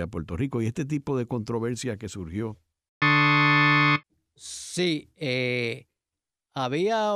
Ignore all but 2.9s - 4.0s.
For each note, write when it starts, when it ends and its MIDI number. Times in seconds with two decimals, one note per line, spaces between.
3.02 3.96 50
3.02 3.96 81
3.02 3.96 84
3.02 3.96 85
3.02 3.96 87